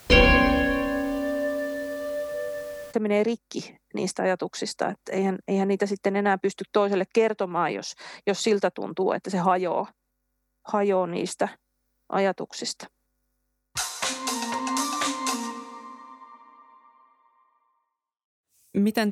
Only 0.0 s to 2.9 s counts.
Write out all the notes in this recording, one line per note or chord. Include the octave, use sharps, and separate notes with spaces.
B3 C#4 B4 C#5 D5 G5 C6